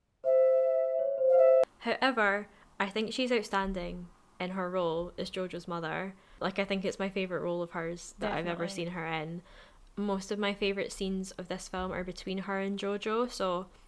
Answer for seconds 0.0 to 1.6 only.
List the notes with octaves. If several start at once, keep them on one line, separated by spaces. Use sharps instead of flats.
C5 E5
C#5
C5
F5
C5 E5